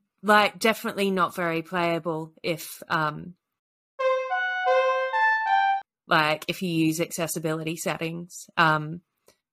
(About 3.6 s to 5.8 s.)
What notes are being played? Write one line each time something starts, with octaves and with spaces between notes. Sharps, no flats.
C5
F#5
C5
A5
G5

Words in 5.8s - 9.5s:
like if you use accessibility settings. Um